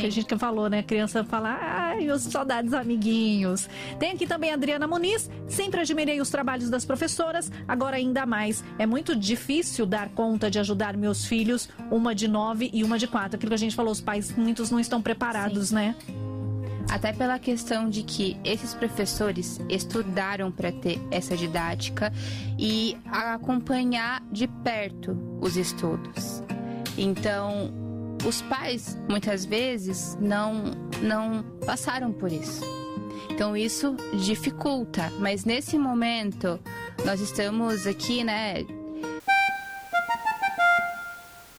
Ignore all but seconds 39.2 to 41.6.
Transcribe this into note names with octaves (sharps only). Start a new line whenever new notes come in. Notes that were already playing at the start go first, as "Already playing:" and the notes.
G5
F5
A#5
A5
G5
F5